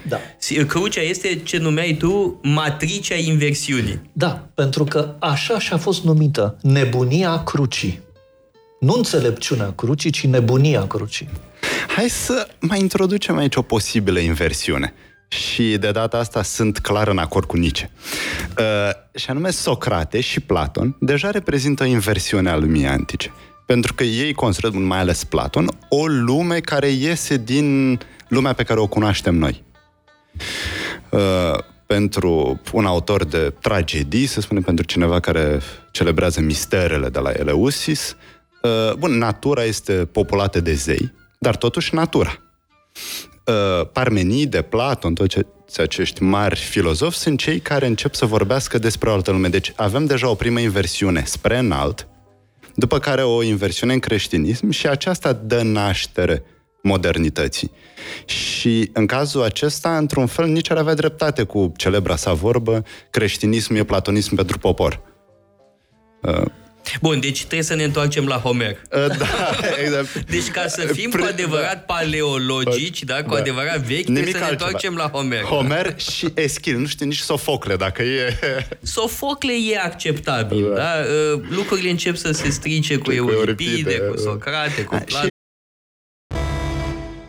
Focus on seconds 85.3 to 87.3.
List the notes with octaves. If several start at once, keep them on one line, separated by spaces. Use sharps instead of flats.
G1 C#2 E4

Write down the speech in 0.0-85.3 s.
Da. Crucea este ce numeai tu matricea inversiunii. Da, pentru că așa și-a fost numită nebunia crucii. Nu înțelepciunea crucii, ci nebunia crucii. Hai să mai introducem aici o posibilă inversiune. Și de data asta sunt clar în acord cu Nietzsche. Uh, și anume, Socrate și Platon deja reprezintă o inversiune a lumii antice. Pentru că ei consideră, mai ales Platon, o lume care iese din lumea pe care o cunoaștem noi. Uh, pentru un autor de tragedii, să spunem, pentru cineva care celebrează misterele de la Eleusis, uh, bun, natura este populată de zei, dar totuși natura. Uh, Parmenide, Platon, toți acești mari filozofi sunt cei care încep să vorbească despre o altă lume. Deci avem deja o primă inversiune spre înalt, după care o inversiune în creștinism și aceasta dă naștere modernității. Și în cazul acesta, într-un fel, nici ar avea dreptate cu celebra sa vorbă, creștinism e platonism pentru popor. Uh, Bun, deci trebuie să ne întoarcem la Homer. Uh, da, exact. Deci ca să fim cu adevărat paleologici, da, cu da. adevărat vechi, Nimic trebuie să ne întoarcem la Homer. Homer și Eschil, nu știu nici Sofocle, dacă e... Sofocle e acceptabil, da? da? Uh, lucrurile încep să se strice cu, cu Euripide, cu Socrate, cu Platon.